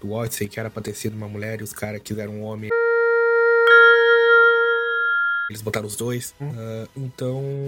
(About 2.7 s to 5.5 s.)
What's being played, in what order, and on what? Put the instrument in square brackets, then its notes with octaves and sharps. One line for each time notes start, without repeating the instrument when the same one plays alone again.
[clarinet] A#4
[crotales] F6 G#6